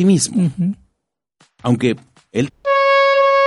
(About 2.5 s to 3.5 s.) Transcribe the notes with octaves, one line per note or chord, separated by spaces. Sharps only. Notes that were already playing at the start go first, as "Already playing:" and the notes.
C#5
C#5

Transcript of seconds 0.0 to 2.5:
mismo, aunque él